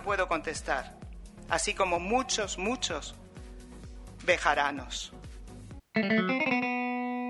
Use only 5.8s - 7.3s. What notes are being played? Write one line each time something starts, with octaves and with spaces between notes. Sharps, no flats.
A3
G3
A3
F#3
C4
D#4
C4
B3
B3